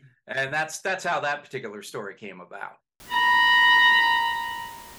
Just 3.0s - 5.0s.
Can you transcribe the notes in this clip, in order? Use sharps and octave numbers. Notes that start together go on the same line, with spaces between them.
A#5 B5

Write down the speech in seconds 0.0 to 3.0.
And that's that's how that particular story came about.